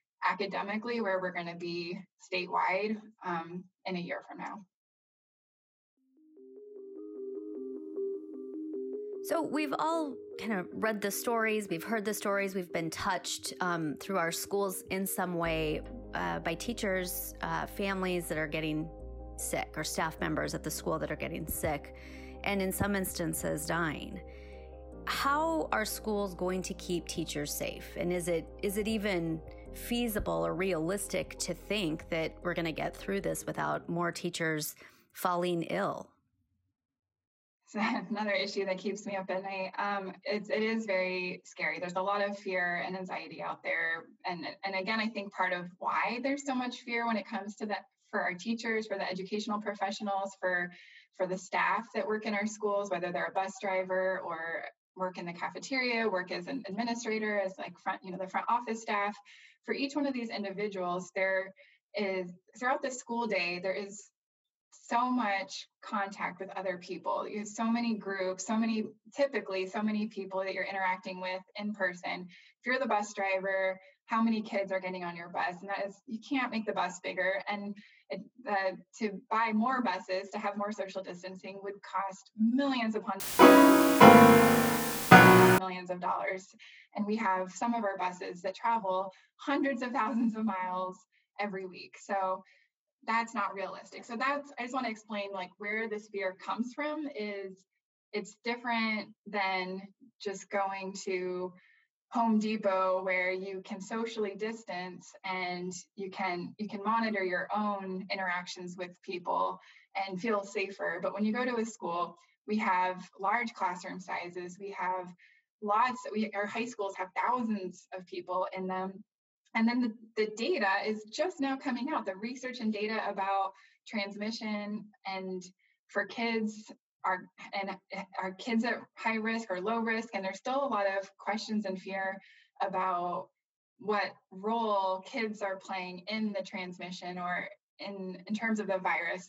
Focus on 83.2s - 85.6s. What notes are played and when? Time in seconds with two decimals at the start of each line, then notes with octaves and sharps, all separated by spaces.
83.39 C#4 D#4 E4 B4
84.00 G#1 A3 A#3 C4 B4
85.11 A#1 B2 F#3 F#5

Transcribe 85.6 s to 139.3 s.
millions of dollars. And we have some of our buses that travel hundreds of thousands of miles every week. So that's not realistic. So that's I just want to explain like where this fear comes from is it's different than just going to Home Depot where you can socially distance and you can you can monitor your own interactions with people and feel safer. But when you go to a school, we have large classroom sizes. We have lots we our high schools have thousands of people in them and then the, the data is just now coming out the research and data about transmission and for kids are and are kids at high risk or low risk? And there's still a lot of questions and fear about what role kids are playing in the transmission or in in terms of the virus